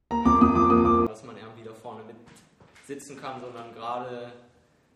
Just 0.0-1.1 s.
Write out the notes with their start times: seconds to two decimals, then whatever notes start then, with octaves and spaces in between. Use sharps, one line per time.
0.11 A#3 A#5
0.25 F2 D6
0.41 F2 D#6
0.55 F3 D6
0.70 A#3 D#6
0.85 D6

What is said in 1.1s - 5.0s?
dass man irgendwie da vorne mit sitzen kann, sondern gerade